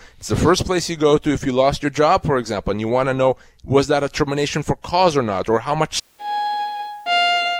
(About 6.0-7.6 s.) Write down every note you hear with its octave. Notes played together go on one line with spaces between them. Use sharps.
G#5
F5